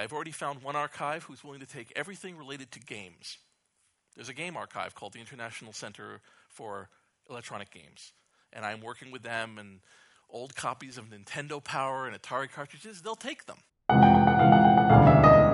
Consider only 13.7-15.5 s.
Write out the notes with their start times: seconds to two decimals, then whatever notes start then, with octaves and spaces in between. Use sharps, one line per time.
13.89 F2 C3 E3 G#3 F#5
14.02 G5
14.14 G5
14.27 F#5
14.39 F2 C3 E3 G#3 F5
14.52 F#5
14.64 G5
14.77 F#5
14.90 E1 D2 C#3 E3 G3 F5
15.07 E5
15.24 D#5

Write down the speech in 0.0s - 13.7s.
I've already found one archive who's willing to take everything related to games. There's a game archive called the International Center for Electronic Games. And I'm working with them, and old copies of Nintendo Power and Atari cartridges, they'll take them.